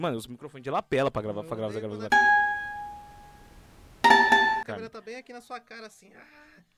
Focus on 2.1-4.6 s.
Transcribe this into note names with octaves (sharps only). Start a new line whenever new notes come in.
G#5
A#5
A5
A5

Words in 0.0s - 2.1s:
Mano, os microfones de lapela pra gravar, Eu pra gravar da a Carmen.